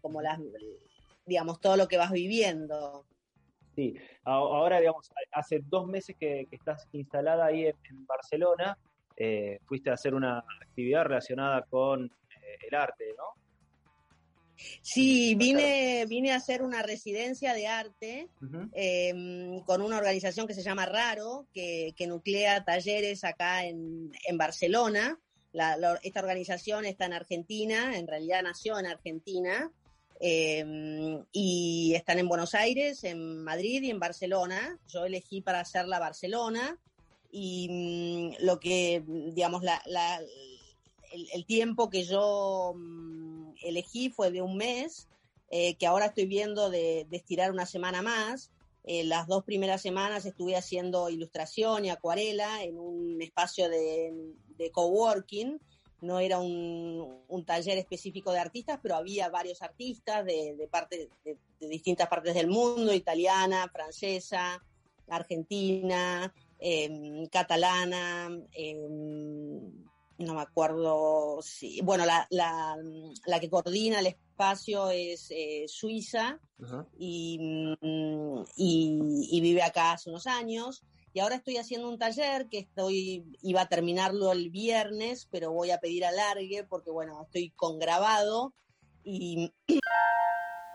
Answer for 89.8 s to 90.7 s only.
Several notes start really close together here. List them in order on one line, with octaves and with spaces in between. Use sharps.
G6 F5 A#5 A5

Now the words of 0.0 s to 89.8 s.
como las, digamos, todo lo que vas viviendo. Sí, ahora, digamos, hace dos meses que, que estás instalada ahí en, en Barcelona, eh, fuiste a hacer una actividad relacionada con eh, el arte, ¿no? Sí, vine, vine a hacer una residencia de arte eh, con una organización que se llama Raro, que, que nuclea talleres acá en, en Barcelona. La- la- esta organización está en Argentina, en realidad nació en Argentina, eh, y están en Buenos Aires, en Madrid y en Barcelona. Yo elegí para hacerla Barcelona y mm, lo que, digamos, la, la- el, el tiempo que yo mm, elegí fue de un mes, eh, que ahora estoy viendo de, de estirar una semana más. Eh, las dos primeras semanas estuve haciendo ilustración y acuarela en un espacio de, de coworking. No era un, un taller específico de artistas, pero había varios artistas de, de, parte, de distintas partes del mundo, italiana, francesa, argentina, em, catalana, em, no me acuerdo si, bueno, la, la, la que coordina el espacio es eh, suiza y, y, y vive acá hace unos años. Y ahora estoy haciendo un taller que estoy, iba a terminarlo el viernes, pero voy a pedir alargue porque, bueno, estoy con grabado y